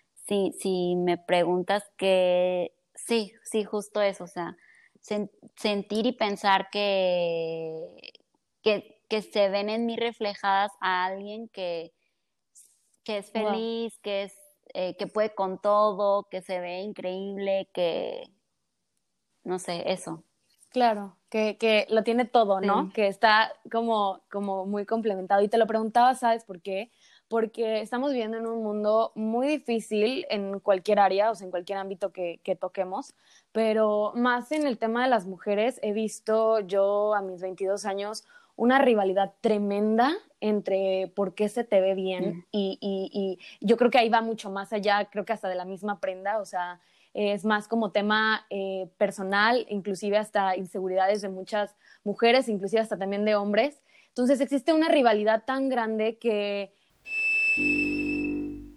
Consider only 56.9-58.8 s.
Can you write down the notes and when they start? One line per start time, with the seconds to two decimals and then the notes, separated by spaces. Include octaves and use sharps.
57.09 E7
57.57 G1